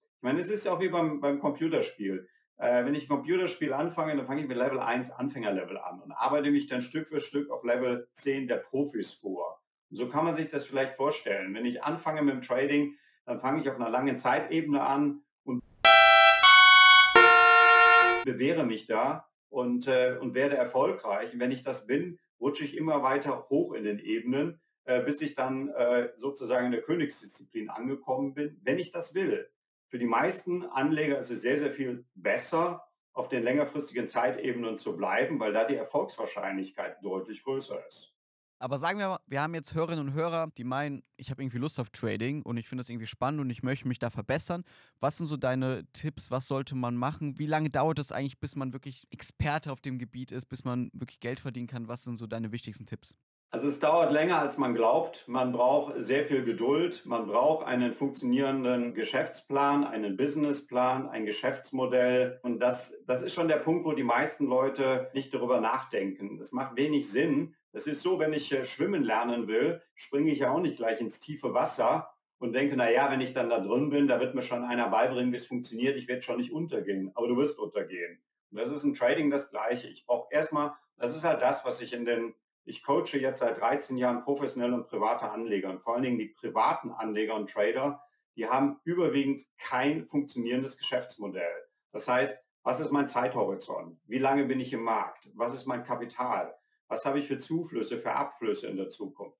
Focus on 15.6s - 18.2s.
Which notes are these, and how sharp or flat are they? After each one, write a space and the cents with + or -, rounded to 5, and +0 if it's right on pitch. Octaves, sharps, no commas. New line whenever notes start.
E5 +15 G5 +0
F#5 +15 C#6 +0
F4 +35 A#4 -25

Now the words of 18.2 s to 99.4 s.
bewähre mich da. und, äh, und werde erfolgreich. Und wenn ich das bin, rutsche ich immer weiter hoch in den Ebenen, äh, bis ich dann äh, sozusagen in der Königsdisziplin angekommen bin, wenn ich das will. Für die meisten Anleger ist es sehr, sehr viel besser, auf den längerfristigen Zeitebenen zu bleiben, weil da die Erfolgswahrscheinlichkeit deutlich größer ist. Aber sagen wir mal, wir haben jetzt Hörerinnen und Hörer, die meinen, ich habe irgendwie Lust auf Trading und ich finde das irgendwie spannend und ich möchte mich da verbessern. Was sind so deine Tipps? Was sollte man machen? Wie lange dauert es eigentlich, bis man wirklich Experte auf dem Gebiet ist, bis man wirklich Geld verdienen kann? Was sind so deine wichtigsten Tipps? Also es dauert länger, als man glaubt. Man braucht sehr viel Geduld. Man braucht einen funktionierenden Geschäftsplan, einen Businessplan, ein Geschäftsmodell. Und das, das ist schon der Punkt, wo die meisten Leute nicht darüber nachdenken. Es macht wenig Sinn. Es ist so, wenn ich äh, schwimmen lernen will, springe ich ja auch nicht gleich ins tiefe Wasser und denke, na ja, wenn ich dann da drin bin, da wird mir schon einer beibringen, wie es funktioniert. Ich werde schon nicht untergehen. Aber du wirst untergehen. Und das ist im Trading das Gleiche. Ich brauche erstmal, das ist halt das, was ich in den ich coache jetzt seit 13 Jahren professionelle und private Anleger und vor allen Dingen die privaten Anleger und Trader, die haben überwiegend kein funktionierendes Geschäftsmodell. Das heißt, was ist mein Zeithorizont? Wie lange bin ich im Markt? Was ist mein Kapital? Was habe ich für Zuflüsse, für Abflüsse in der Zukunft?